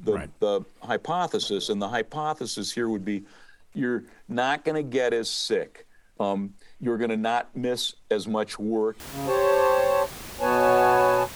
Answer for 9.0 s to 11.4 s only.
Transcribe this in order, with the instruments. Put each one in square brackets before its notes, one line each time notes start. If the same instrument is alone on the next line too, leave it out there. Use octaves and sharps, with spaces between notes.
[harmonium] C#3
G4 C5 C#5 A5
B2 B3 B4 C#5 G#5 A5